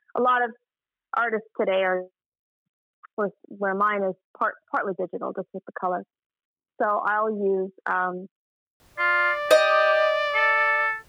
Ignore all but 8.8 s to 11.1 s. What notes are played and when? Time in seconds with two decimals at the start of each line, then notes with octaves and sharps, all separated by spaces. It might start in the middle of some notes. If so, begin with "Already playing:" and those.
8.98 F4 D5
9.51 G4 D#5
10.35 A4